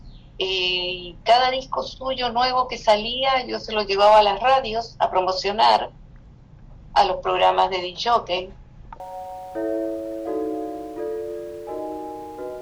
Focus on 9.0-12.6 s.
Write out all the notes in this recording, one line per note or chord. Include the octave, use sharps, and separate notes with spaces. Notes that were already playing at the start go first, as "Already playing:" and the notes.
Already playing: C#5 F#5 A#5
E4 A4 C#5 E5
D#4 F#4 A4 D5 F5
F4 A4 D5
D#4 F#4 A#4 D#5 G#5
D4 F#4 B4 D#5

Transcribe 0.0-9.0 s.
y cada disco suyo nuevo que salía yo se lo llevaba a las radios a promocionar a los programas de DJ,